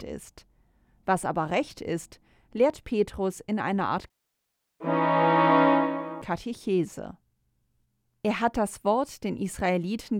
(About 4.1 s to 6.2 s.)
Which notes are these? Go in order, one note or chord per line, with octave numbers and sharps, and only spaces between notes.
E3 C#4 D#4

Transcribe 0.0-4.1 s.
ist. Was aber recht ist, lehrt Petrus in einer Art